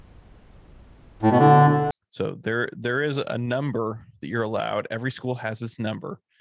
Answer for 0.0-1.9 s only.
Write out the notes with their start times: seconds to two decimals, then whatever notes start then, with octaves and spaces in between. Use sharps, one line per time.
1.23 A2
1.31 B2
1.39 D3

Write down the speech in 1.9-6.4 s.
So there there is a number that you're allowed. Every school has this number,